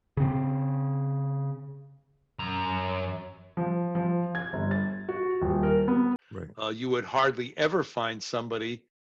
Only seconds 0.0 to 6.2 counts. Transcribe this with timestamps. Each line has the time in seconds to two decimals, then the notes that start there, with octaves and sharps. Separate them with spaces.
0.17 C#3 C4
2.39 F#2 A#5
3.57 F3
3.95 F3
4.35 G#6
4.53 G1
4.71 A6
5.09 F#4
5.42 D#1
5.63 A#4
5.88 B3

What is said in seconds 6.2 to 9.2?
Right. Uh, you would hardly ever find somebody